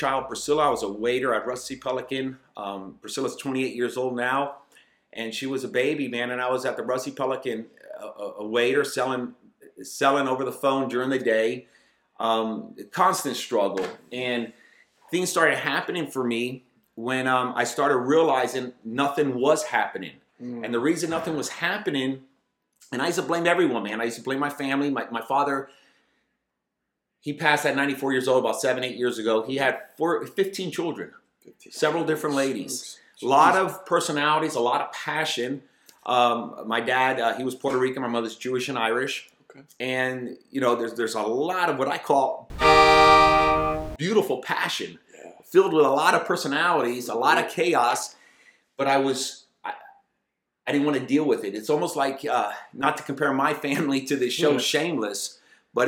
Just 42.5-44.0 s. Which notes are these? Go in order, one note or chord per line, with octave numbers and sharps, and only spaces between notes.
D#3 G4 A#4 D6